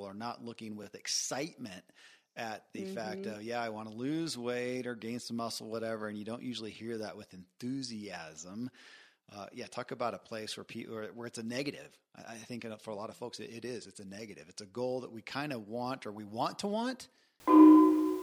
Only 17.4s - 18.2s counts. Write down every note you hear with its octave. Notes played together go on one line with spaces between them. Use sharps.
D#4 F#4 B5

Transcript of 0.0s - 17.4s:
are not looking with excitement at the mm-hmm. fact of yeah i want to lose weight or gain some muscle whatever and you don't usually hear that with enthusiasm uh, yeah talk about a place where people where, it's a negative I, I, think for a lot of folks it, it is it's a negative it's a goal that we kind of want or we want to want